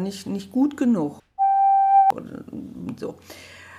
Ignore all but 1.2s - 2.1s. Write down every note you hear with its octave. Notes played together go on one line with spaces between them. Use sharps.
G5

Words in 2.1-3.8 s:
Oder so.